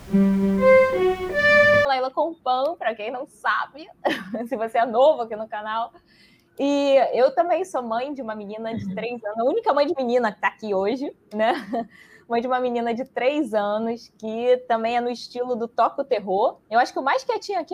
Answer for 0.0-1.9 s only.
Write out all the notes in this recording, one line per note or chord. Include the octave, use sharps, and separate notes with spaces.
G3
C5
F#4
D5